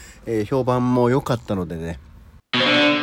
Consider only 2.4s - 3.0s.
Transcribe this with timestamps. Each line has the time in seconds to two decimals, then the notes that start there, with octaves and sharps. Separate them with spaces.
2.54 B2
2.60 C4
2.66 D3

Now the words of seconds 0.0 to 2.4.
え評判も良かったのでね、